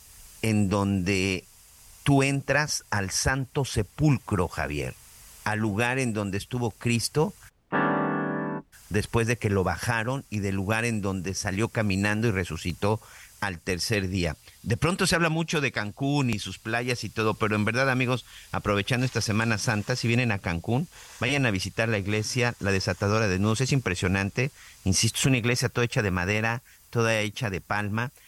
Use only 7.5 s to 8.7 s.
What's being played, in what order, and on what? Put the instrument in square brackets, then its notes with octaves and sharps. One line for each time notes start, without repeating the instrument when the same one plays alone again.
[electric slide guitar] D#3 G3 A3 B3 C#4 D4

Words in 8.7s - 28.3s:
después de que lo bajaron y del lugar en donde salió caminando y resucitó al tercer día. De pronto se habla mucho de Cancún y sus playas y todo, pero en verdad, amigos, aprovechando esta Semana Santa, si vienen a Cancún, vayan a visitar la iglesia, la desatadora de nudos. Es impresionante, insisto, es una iglesia toda hecha de madera, toda hecha de palma